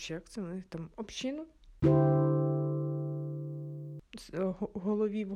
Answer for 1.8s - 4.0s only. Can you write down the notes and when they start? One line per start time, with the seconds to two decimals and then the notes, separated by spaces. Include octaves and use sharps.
1.82 D3 E4 G4 C5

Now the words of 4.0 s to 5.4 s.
е, головів